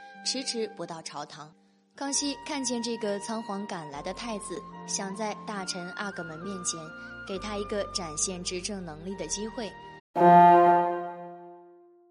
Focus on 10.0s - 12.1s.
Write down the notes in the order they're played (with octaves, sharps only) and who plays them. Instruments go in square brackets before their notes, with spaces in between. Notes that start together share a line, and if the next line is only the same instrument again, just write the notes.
[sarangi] F3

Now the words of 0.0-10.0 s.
迟迟不到朝堂。康熙看见这个仓皇赶来的太子，想在大臣阿哥们面前给他一个展现执政能力的机会，